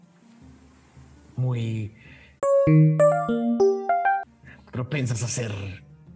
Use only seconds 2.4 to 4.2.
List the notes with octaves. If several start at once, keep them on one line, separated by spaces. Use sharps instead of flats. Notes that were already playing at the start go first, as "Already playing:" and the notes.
C#5
D#3
D5
F5
A#3
G4
F5
G5